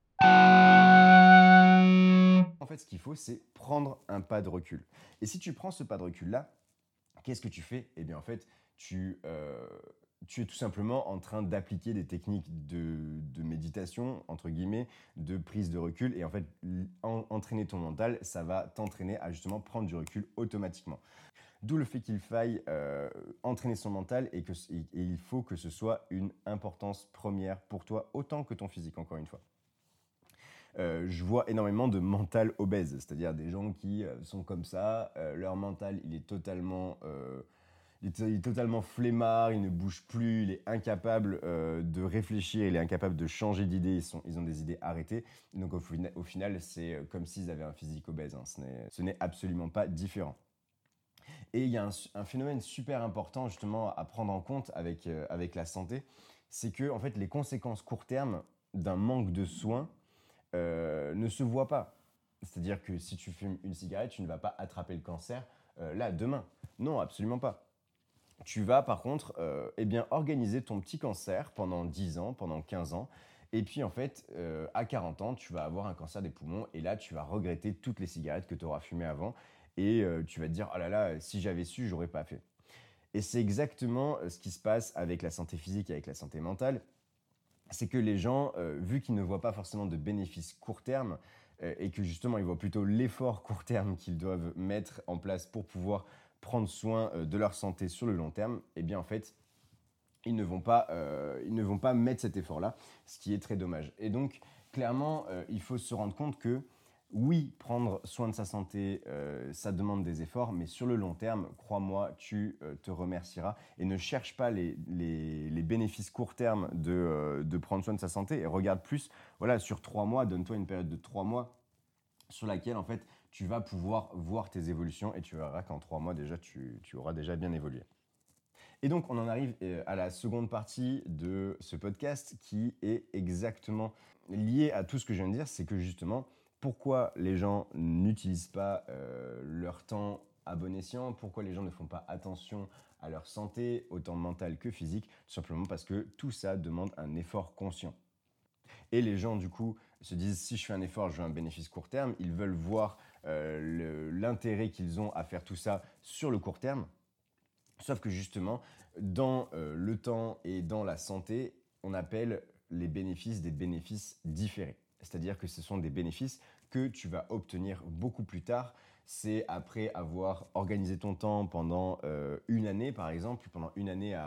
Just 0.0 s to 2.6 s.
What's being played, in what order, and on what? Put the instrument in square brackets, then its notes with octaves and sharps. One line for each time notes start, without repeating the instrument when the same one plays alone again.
[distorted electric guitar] F#3 A5 [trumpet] F#5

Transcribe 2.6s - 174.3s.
en fait, ce qu'il faut, c'est prendre un pas de recul. Et si tu prends ce pas de recul-là, qu'est-ce que tu fais? Eh bien, en fait, tu, euh, tu es tout simplement en train d'appliquer des techniques de, méditation, entre guillemets, de prise de recul. Et en fait, entraîner ton mental, ça va t'entraîner à justement prendre du recul automatiquement. D'où le fait qu'il faille euh, entraîner son mental et, que, faut que ce soit une importance première pour toi, autant que ton physique, encore une fois. Euh, je vois énormément de mental obèse, c'est-à-dire des gens qui euh, sont comme ça, leur mental, il est totalement il est, totalement flemmard, il ne bouge plus, il est incapable euh, de réfléchir, il est incapable de changer d'idée, ils, ont des idées arrêtées. Donc au, final, c'est euh, comme s'ils avaient un physique obèse. Hein. Ce n'est absolument pas différent. Et il y a un, phénomène super important justement à prendre en compte avec, euh, avec la santé, c'est que en fait les conséquences court terme d'un manque de soins ne se voient pas. C'est-à-dire que si tu fumes une cigarette, tu ne vas pas attraper le cancer là demain. Non, absolument pas. Tu vas par contre euh, eh bien, organiser ton petit cancer pendant 10 ans, pendant 15 ans. Et puis en fait, euh, à 40 ans, tu vas avoir un cancer des poumons. Et là, tu vas regretter toutes les cigarettes que tu auras fumées avant. Et euh, tu vas te dire, oh là là, si j'avais su, j'aurais pas fait. Et c'est exactement ce qui se passe avec la santé physique et avec la santé mentale. C'est que les gens, vu qu'ils ne voient pas forcément de bénéfices court terme, et que justement ils voient plutôt l'effort court terme qu'ils doivent mettre en place pour pouvoir prendre soin de leur santé sur le long terme, eh bien en fait, ils ne vont pas, ils ne vont pas mettre cet effort-là, ce qui est très dommage. Et donc, clairement, il faut se rendre compte que oui, prendre soin de sa santé, euh, ça demande des efforts, mais sur le long terme, crois-moi, tu euh, te remercieras. Et ne cherche pas les, bénéfices court terme euh, de, prendre soin de sa santé et regarde plus, voilà, sur trois mois, donne-toi une période de trois mois sur laquelle, en fait, tu vas pouvoir voir tes évolutions et tu verras qu'en trois mois, déjà, tu, tu auras déjà bien évolué. Et donc, on en arrive à la seconde partie de ce podcast qui est exactement liée à tout ce que je viens de dire, c'est que justement, pourquoi les gens n'utilisent pas euh, leur temps à bon escient, pourquoi les gens ne font pas attention à leur santé, autant mentale que physique, tout simplement parce que tout ça demande un effort conscient. Et les gens, du coup, se disent si je fais un effort, je veux un bénéfice court terme. Ils veulent voir euh, l'intérêt qu'ils ont à faire tout ça sur le court terme. Sauf que justement, dans euh, le temps et dans la santé, on appelle les bénéfices des bénéfices différés. C'est-à-dire que ce sont des bénéfices que tu vas obtenir beaucoup plus tard. C'est après avoir organisé ton temps pendant euh, une année, par exemple, pendant une année à